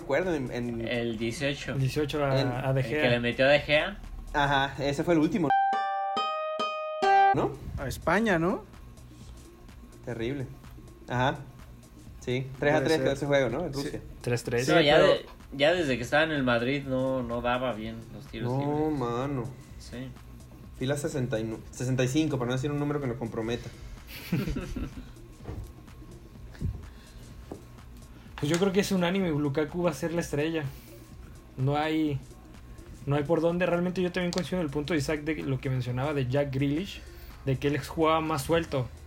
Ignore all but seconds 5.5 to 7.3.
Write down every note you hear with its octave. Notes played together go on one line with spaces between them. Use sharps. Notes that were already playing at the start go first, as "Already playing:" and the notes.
Already playing: G5
D5
D#5
D#5
G4 G5